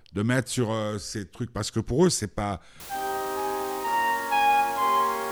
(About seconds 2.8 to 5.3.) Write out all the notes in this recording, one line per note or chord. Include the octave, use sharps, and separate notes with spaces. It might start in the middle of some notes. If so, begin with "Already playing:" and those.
C4 D#4 G4 G5
G#5
A#3 C#4 F4 A#5
G#5
A#3 C#4 G4 C6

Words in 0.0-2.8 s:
de mettre sur euh, ces trucs, parce que pour eux c'est pas